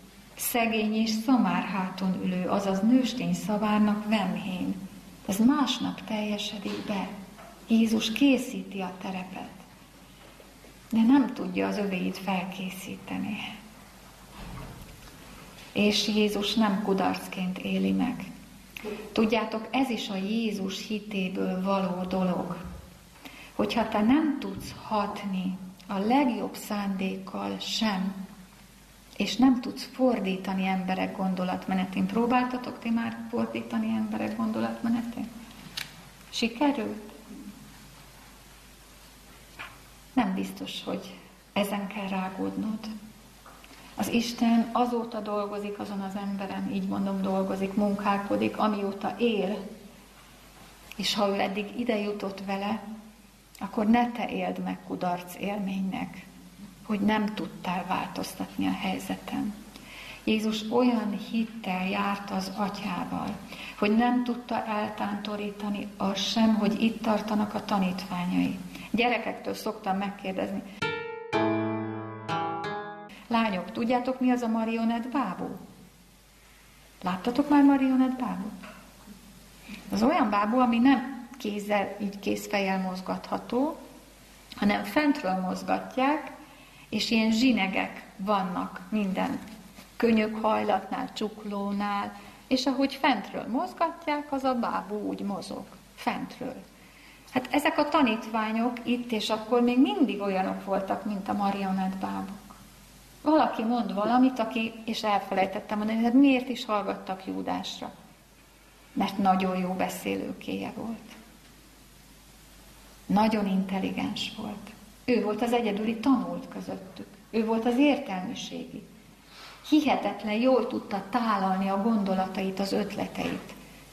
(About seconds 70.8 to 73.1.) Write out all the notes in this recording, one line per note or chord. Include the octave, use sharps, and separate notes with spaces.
A4 A#4 A5
A2 G#3 A3 E4 D7
E3 G3
G#3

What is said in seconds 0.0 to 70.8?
szegény és szamárháton ülő, azaz nőstény szavárnak vemhén. Ez másnap teljesedik be. Jézus készíti a terepet, de nem tudja az övéit felkészíteni. És Jézus nem kudarcként éli meg. Tudjátok, ez is a Jézus hitéből való dolog. Hogyha te nem tudsz hatni a legjobb szándékkal sem, és nem tudsz fordítani emberek gondolatmenetén. Próbáltatok ti már fordítani emberek gondolatmenetén? Sikerült? Nem biztos, hogy ezen kell rágódnod. Az Isten azóta dolgozik azon az emberen, így mondom, dolgozik, munkálkodik, amióta él. És ha ő eddig ide jutott vele, akkor ne te éld meg kudarc élménynek, hogy nem tudtál változtatni a helyzeten. Jézus olyan hittel járt az atyával, hogy nem tudta eltántorítani azt sem, hogy itt tartanak a tanítványai. Gyerekektől szoktam megkérdezni,